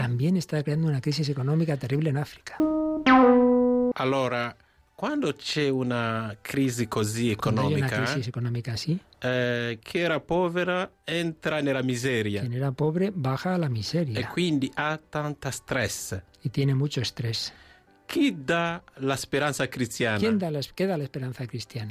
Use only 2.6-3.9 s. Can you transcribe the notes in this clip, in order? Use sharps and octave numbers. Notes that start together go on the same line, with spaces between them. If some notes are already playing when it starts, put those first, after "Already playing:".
Already playing: D#4
C4
B3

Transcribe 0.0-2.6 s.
también está creando una crisis económica terrible en África.